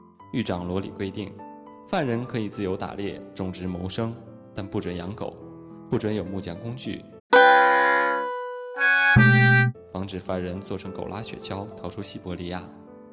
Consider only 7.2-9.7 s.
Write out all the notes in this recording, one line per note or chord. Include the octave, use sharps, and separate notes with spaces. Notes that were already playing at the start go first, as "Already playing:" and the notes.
G#3 C#4 F4 B4 G5
C#4 F#5 G#5
B2 G#3 A3 G4